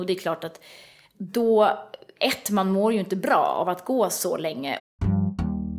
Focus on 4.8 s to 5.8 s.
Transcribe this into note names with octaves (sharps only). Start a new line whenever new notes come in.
G2 F3
D#2 G3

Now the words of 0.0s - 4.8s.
Och det är klart att då, ett, man mår ju inte bra av att gå så länge.